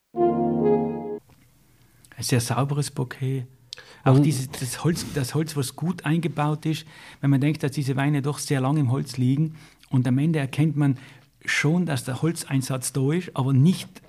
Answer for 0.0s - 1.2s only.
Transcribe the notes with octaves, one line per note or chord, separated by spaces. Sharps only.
F2 D#3 A#3 F4
G#4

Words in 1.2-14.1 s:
ein sehr sauberes Bouquet. Auch diese, das, Holz, das Holz, was gut eingebaut ist, wenn man denkt, dass diese Weine doch sehr lange im Holz liegen und am Ende erkennt man schon, dass der Holzeinsatz da ist, aber nicht,